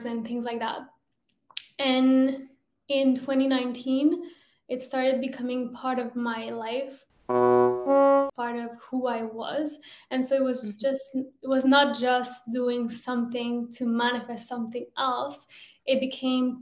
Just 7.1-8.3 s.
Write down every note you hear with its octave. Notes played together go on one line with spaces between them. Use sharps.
B2
C#4